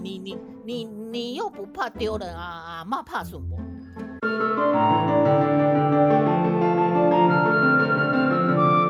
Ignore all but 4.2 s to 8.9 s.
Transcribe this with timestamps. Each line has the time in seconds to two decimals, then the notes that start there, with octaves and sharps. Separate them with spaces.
4.23 A3 F6
4.40 A3 E6
4.57 D4 C6
4.73 A2 A#5
4.90 E3
5.08 D4
5.25 D3 G5
5.41 D4
5.59 D4
5.75 D3
5.92 D4
6.10 A3
6.26 F3 A5
6.44 A3
6.52 A5
6.61 F4
6.77 F3 A5
6.94 D4 A5
7.11 F3 A#5
7.29 D3 F6
7.45 A3
7.62 C4
7.80 A3
7.97 D3
8.13 C4
8.31 F3 E6
8.48 D3
8.57 D6
8.64 D3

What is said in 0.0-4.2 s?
你你你你又不怕丢人啊？阿妈怕什么？